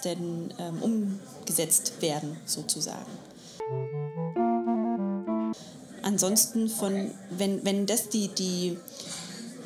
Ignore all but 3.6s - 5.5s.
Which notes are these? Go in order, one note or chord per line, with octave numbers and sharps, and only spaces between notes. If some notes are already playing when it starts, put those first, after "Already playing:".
Already playing: A4
C3
D3
E3
A#3 F4
A#3
A3
A#3
G3
A3 E4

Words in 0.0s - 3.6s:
denn ähm, umgesetzt werden, sozusagen.